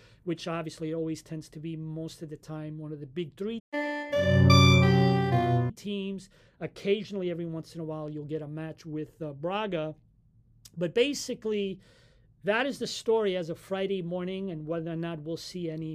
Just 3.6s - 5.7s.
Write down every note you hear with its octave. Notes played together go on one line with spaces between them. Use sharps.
D4
F#2 C3 D5
D6
G4
B2 F4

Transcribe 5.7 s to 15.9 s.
teams. Occasionally, every once in a while, you'll get a match with uh, Braga. But basically, that is the story as of Friday morning, and whether or not we'll see any